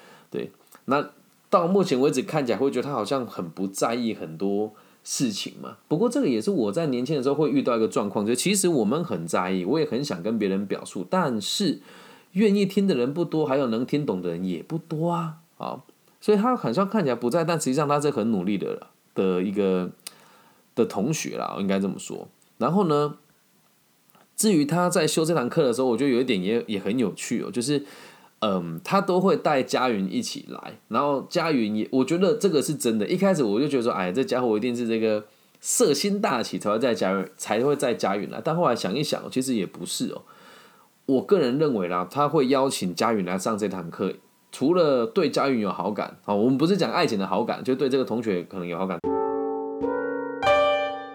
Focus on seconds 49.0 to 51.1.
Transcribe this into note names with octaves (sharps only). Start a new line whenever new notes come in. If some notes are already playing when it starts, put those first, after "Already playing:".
C#4 G4 A4
C#4 A#4 B4
D5 G5